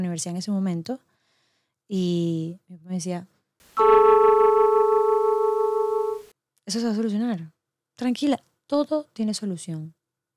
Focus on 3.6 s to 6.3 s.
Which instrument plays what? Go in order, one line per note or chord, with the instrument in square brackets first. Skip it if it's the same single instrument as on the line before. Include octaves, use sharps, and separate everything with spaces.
[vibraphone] G#4 A4 A5 C#6 E6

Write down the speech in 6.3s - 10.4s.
eso se va a solucionar. Tranquila, todo tiene solución.